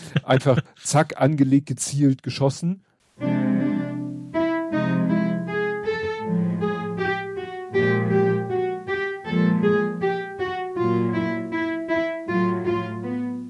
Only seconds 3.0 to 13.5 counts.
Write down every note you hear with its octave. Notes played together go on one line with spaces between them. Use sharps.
C3 F3 G#3 D4
D4
E4
C3 F3 G#3 D#4
E4
G#4
A4
A2 F3 G#3
G#4
G4
F#4
A#2 F3 G#3 G4
G4
F#4
G4
A#2 F3 G#3 A4
G#4
G4
F#4
A#2 F#3 F4
E4
E4
E4
A2 F#3 F4
F4
B3